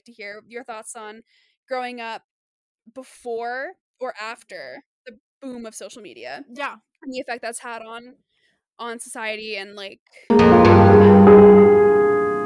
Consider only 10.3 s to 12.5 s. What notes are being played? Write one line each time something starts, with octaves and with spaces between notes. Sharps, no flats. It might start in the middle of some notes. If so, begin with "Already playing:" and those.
Already playing: G#3 A#3
F2
F4
G2
G#4
G#4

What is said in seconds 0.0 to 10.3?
to hear your thoughts on growing up before or after boom of social media Yeah. and the effect that's had on on society and like